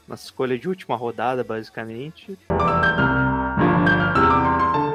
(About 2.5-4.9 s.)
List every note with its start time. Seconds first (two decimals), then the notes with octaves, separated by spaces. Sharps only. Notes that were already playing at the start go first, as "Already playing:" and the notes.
Already playing: F1 E2 E3 G3
2.60 D6
2.68 E6
2.83 G6
2.98 C2 C3 G3 F6
3.57 G1 G2 F3
3.86 G6
4.00 F6
4.15 E2 C3 G3 E6
4.30 D6
4.44 C6
4.59 C6
4.74 D3 A5